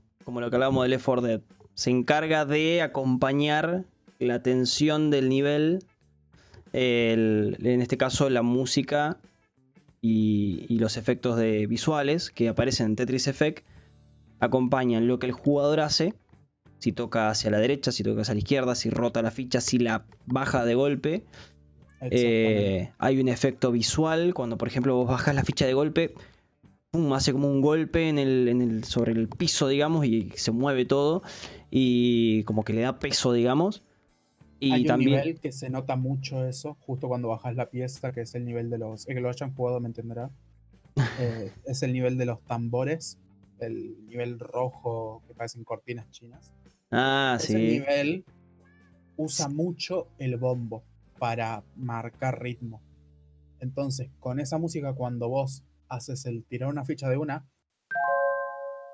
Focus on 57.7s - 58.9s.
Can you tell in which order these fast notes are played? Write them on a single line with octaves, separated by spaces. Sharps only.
G6 F5 G#5 C6 C#5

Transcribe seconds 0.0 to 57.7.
como lo que hablábamos de Left 4 Dead. Se encarga de acompañar la tensión del nivel en este caso la música y, los efectos de visuales que aparecen en Tetris Effect acompañan lo que el jugador hace. Si toca hacia la derecha, si toca hacia la izquierda, si rota la ficha, si la baja de golpe. Eh, hay un efecto visual. Cuando, por ejemplo, vos bajas la ficha de golpe, hace como un golpe en el, sobre el piso, digamos, y se mueve todo. Y como que le da peso, digamos. Y Hay un nivel que se nota mucho eso, justo cuando bajas la pieza, que es el nivel de los. El que lo hayan jugado me entenderá. Eh, es el nivel de los tambores, el nivel rojo que parecen cortinas chinas. Ah, Ese nivel usa mucho el bombo para marcar ritmo. Entonces, con esa música, cuando vos haces el tirar una ficha de una,